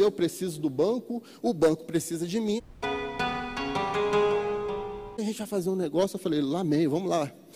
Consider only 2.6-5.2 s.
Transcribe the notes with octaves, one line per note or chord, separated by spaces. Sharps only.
C#3 B3 B4
G3 B3 B4
C#3 C#4 C#5
G3 G4
G3 G#3 G#4
G#3 G#4
A#2
G3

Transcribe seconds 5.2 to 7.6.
A gente vai fazer um negócio. Eu falei, lá meio, vamos lá.